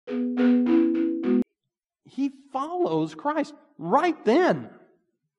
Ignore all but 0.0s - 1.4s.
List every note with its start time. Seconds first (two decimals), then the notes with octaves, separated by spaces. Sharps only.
0.07 B3 G#4 B4
0.37 B3 G#4 B4
0.66 C#4 E4 B4
0.94 C#4 E4 B4
1.23 G#3 B3 F#4 B4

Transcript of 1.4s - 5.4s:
He follows Christ right then.